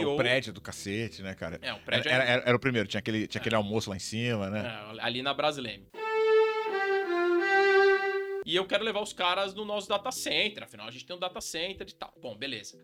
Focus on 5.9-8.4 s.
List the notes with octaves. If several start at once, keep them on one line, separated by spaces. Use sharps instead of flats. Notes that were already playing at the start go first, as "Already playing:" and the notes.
A4
G4
F4
G4